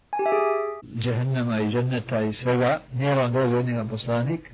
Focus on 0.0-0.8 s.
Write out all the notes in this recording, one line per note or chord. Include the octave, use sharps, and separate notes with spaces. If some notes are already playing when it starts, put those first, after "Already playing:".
G#5
G4
E5
G#4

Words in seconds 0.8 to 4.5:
džehennama i dženneta i svega, nije li vam dolazio od njega poslanik?